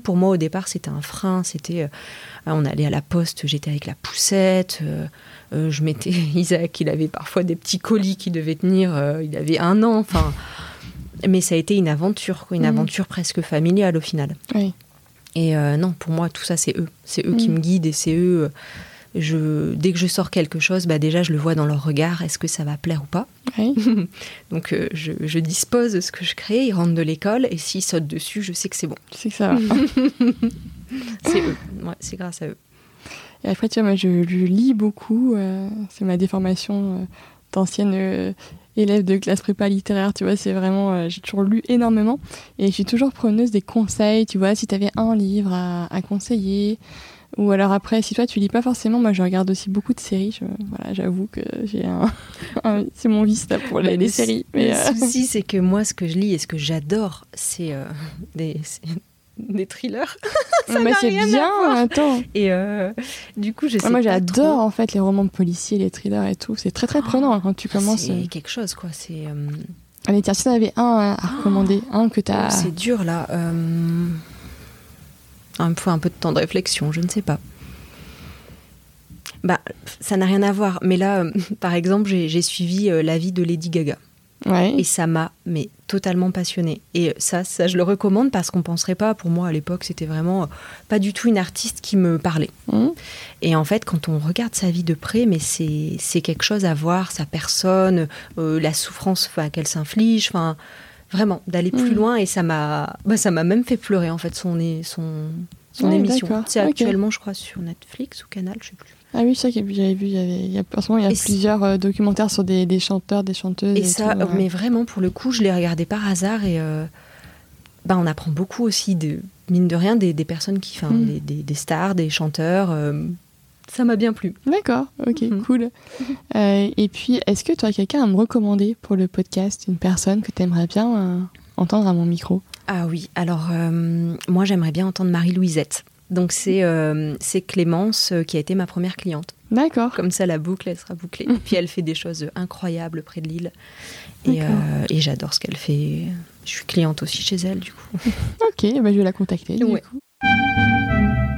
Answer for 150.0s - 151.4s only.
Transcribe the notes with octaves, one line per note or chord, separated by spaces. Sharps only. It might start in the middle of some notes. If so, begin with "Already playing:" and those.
G#2 G3 A#3 C#4 G5
G#2 G3 A#3 C#4 G5
C#2 B2 G#3 E5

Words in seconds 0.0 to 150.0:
Pour moi, au départ, c'était un frein. C'était, euh, on allait à la poste, j'étais avec la poussette. euh, je mettais Isaac, il avait parfois des petits colis qui devaient tenir. il avait un an. Enfin, mais ça a été une aventure, quoi, une Mhm. aventure presque familiale au final. Oui. Et euh, non, pour moi, tout ça, c'est eux. C'est eux qui Mm. me guident et c'est eux. euh, Je, dès que je sors quelque chose, bah déjà, je le vois dans leur regard. Est-ce que ça va plaire ou pas? Donc euh, je, je dispose de ce que je crée, ils rentrent de l'école et s'ils sautent dessus, je sais que c'est bon. C'est que ça va. C'est eux, ouais, c'est grâce à eux. Et après, tu vois, moi, je, je lis beaucoup. euh, c'est ma déformation d'ancienne euh, élève de classe prépa littéraire. Tu vois, c'est vraiment. euh, j'ai toujours lu énormément. Et je suis toujours preneuse des conseils. Tu vois, si tu avais un livre à, à conseiller. Ou alors après, si toi, tu lis pas forcément, moi, je regarde aussi beaucoup de séries. Je, voilà, j'avoue que j'ai un. un- c'est mon vice, là, pour les, le séries. Le Mais, euh, souci, c'est que moi, ce que je lis et ce que j'adore, c'est euh, des, des thrillers. bah, n'a c'est bien, voir. attends. Et euh, du coup, je sais Ah, moi, j'adore en fait les romans policiers, les thrillers et tout. C'est très très prenant hein, quand tu commences. euh. C'est quelque chose, quoi. C'est euh, Allez, tiens, si t'en avais un à recommander, un que t'as. c'est dur, là. Euh, il me faut un peu de temps de réflexion, je ne sais pas. Bah, ça n'a rien à voir. Mais là, euh, par exemple, j'ai suivi euh, la vie de Lady Gaga. Ouais. Et ça m'a mais totalement passionnée. Et ça, ça je le recommande parce qu'on penserait pas, pour moi à l'époque, c'était vraiment euh, pas du tout une artiste qui me parlait. Hum. Et en fait, quand on regarde sa vie de près, mais c'est quelque chose à voir, sa personne, euh, la souffrance qu'elle s'inflige, enfin vraiment d'aller plus Mhm. loin. Et ça m'a bah, ça m'a même fait pleurer en fait son son son Ouais, émission. C'est actuellement, je crois, sur Netflix ou Canal, je sais plus. Ah oui, c'est ça que j'avais vu. Il y avait, il y a, en ce moment, il y a Et c'est- plusieurs euh, documentaires sur des, des chanteurs, des chanteuses. Et ça, tout, ouais. mais vraiment, pour le coup, je l'ai regardé par hasard et euh, bah, on apprend beaucoup aussi, de, mine de rien, des, des personnes qui, enfin, Mm. des, des- stars, des chanteurs. euh, ça m'a bien plu. D'accord, ok, Mhm. cool. Euh, et puis, est-ce que tu as quelqu'un à me recommander pour le podcast Une personne que tu aimerais bien entendre à mon micro? Ah oui, alors moi, j'aimerais bien entendre Marie-Louisette. Donc, c'est euh, Clémence euh, qui a été ma première cliente. D'accord. Comme ça, la boucle, elle sera bouclée. Puis, elle fait des choses incroyables près de Lille. Et, euh, et j'adore ce qu'elle fait. Je suis cliente aussi chez elle, du coup. Ok, bah, je vais la contacter. Ouais, coup.